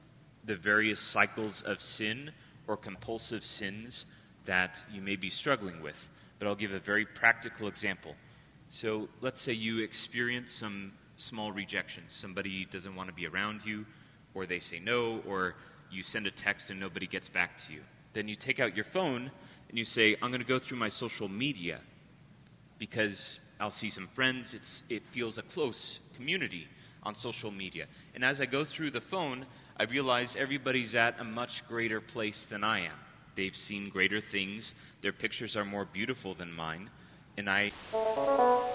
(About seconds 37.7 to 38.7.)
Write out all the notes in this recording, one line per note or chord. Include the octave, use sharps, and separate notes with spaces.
A3
A3
C#3
C#4
B3